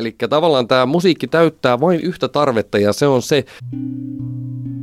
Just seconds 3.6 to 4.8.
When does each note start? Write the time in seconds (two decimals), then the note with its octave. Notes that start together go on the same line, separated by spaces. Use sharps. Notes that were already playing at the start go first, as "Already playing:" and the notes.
Already playing: B2
3.73 C4 D4
4.19 B2
4.65 B3 C#4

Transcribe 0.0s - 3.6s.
Eli tavallaan tämä musiikki täyttää vain yhtä tarvetta ja se on se,